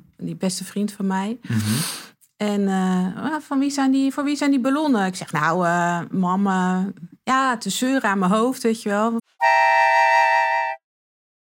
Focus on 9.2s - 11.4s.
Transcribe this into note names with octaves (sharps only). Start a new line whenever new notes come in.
E5 G5 A5 A#5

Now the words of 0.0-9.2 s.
die beste vriend van mij. En uh, van wie zijn die, voor wie zijn die ballonnen? Ik zeg, nou, uh, mama, ja, te zeuren aan mijn hoofd, weet je wel.